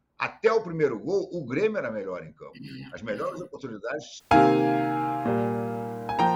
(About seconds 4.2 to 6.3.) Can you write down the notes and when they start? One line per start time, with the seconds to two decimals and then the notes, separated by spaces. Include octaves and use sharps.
4.31 C3 D#3 A#3 F5 G#5
5.25 A#2 G3 A#3
6.09 G#5
6.19 F3 A#3 G5 A#5